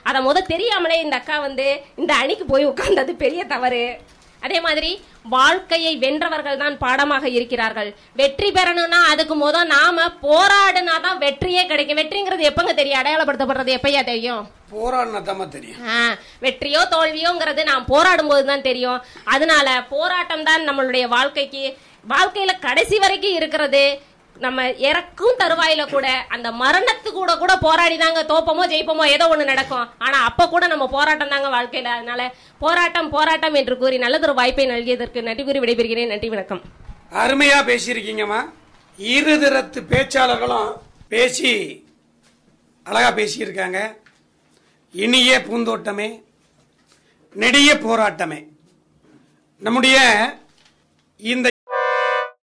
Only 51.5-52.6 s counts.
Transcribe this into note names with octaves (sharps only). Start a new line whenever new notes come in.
B4 C5 D5 D#5 F#5